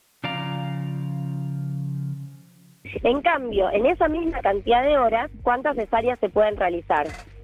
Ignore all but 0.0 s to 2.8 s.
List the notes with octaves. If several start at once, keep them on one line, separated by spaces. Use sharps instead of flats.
C#3 F3 D5 F5 A#5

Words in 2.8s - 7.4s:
En cambio, en esa misma cantidad de horas, ¿cuántas cesáreas se pueden realizar?